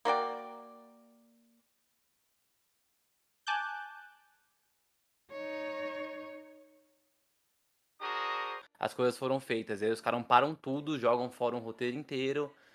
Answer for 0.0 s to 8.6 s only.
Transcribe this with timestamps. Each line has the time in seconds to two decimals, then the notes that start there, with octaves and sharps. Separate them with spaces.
0.05 A#3 F#4 D5 G5
3.47 G#5 A5 D6 F#6 G6
5.31 D#4 C#5
8.01 D4 F#4 G#4 A#4 C5 D#6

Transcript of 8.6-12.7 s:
as coisas foram feitas. E aí os caras param tudo, jogam fora um roteiro inteiro